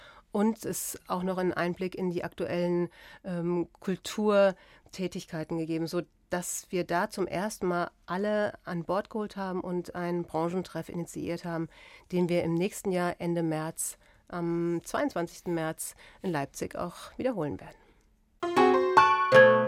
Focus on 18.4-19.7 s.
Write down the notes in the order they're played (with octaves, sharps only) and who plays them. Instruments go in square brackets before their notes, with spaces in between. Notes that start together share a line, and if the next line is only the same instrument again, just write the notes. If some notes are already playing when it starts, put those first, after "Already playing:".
[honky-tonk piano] F4
[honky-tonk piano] C4 G#4 F#5 [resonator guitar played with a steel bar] F#4
[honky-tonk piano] C5
[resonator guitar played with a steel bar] A5 [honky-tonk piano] C#6 F#6 D7
[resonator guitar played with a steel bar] B2 A3 [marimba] C5 G#6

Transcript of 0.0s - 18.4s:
und es auch noch einen Einblick in die aktuellen ähm, Kulturtätigkeiten gegeben, so dass wir da zum ersten Mal alle an Bord geholt haben und einen Branchentreff initiiert haben, den wir im nächsten Jahr Ende März, am 22. März in Leipzig auch wiederholen werden.